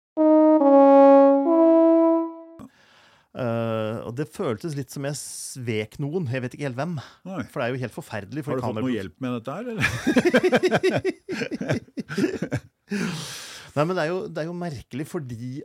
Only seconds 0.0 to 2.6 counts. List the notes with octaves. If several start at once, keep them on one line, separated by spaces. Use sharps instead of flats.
D#4
C#4
E4